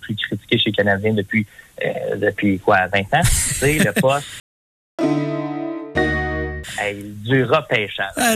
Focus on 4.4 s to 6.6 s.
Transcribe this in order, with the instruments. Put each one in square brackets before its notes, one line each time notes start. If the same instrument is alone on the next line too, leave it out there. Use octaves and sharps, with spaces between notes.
[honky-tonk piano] D3 D#4 E4
[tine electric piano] D2 A#6 [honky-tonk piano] A#3 D#4 F#4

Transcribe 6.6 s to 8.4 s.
hey, du repêchage. Ah,